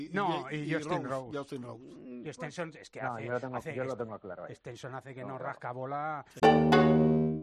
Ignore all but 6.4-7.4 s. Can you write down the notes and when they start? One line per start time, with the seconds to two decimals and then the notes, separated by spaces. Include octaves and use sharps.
6.43 D#2 A4 D5 G5
6.72 F#4 G#4 C#5